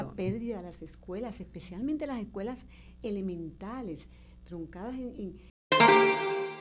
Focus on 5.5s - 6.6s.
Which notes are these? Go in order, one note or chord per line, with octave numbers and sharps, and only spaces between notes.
C5
A#3
G4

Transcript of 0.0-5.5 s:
Esta pérdida de las escuelas, especialmente las escuelas elementales, truncadas en,